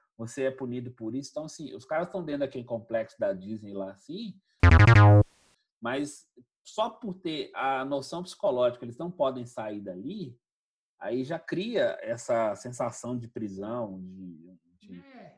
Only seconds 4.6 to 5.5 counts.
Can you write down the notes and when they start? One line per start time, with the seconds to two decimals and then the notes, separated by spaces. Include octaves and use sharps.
4.63 F2
4.71 E2
4.79 G#2
4.87 A#2
4.95 G#2